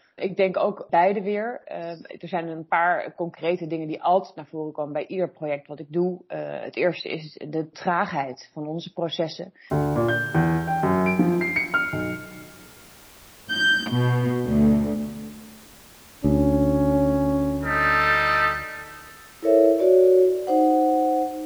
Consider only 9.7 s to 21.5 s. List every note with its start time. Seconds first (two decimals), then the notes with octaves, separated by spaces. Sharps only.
9.71 D2
9.96 A#2
10.08 G6
10.35 E2
10.67 G5
10.83 F#2
11.06 D7
11.19 F3
11.41 C7
11.56 C#7
11.74 F6
11.93 B1
13.48 G6
13.90 B2
14.46 D2
16.24 D2 C#4
17.62 G3 D#4 A4
19.43 E4 A4 A#4 C5 C#5 E5
19.79 F#4 C#5 D5
20.47 D#4 C5 F#5